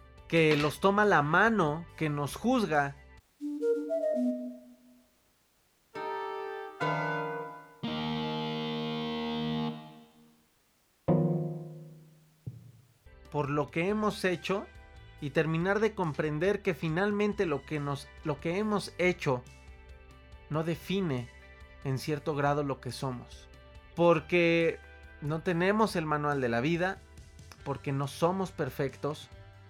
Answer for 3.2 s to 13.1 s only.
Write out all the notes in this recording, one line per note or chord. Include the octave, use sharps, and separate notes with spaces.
D4
A#4
D4
E5
D#5
B3
D#4 G4 A4
D#3 F3 C#4 D4 B4 E5 F5
A#3 D#4
D#3 F3 F#3 B3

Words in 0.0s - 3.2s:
que los toma la mano, que nos juzga